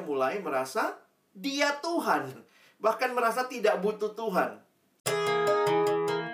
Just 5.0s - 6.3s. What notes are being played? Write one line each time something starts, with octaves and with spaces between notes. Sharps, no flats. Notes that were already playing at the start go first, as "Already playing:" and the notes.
E3 G#4
A#3
D#4
E3
E3
A#3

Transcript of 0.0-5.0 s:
mulai merasa dia Tuhan. Bahkan merasa tidak butuh Tuhan.